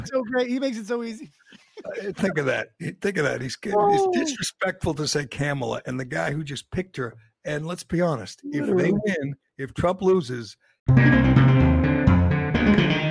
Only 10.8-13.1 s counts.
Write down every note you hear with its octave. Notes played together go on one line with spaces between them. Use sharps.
C3
A#3
D4
C2 C4
C4
C3 A#3
C4
D#2
D3
F2
D3
D2 A#3
G#3
D3 F3
D#3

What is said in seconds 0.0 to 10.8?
it so great. He makes it so easy. Uh, Think of that. Think of that. He's Oh. it's disrespectful to say Kamala and the guy who just picked her. And let's be honest, if they win, if Trump loses,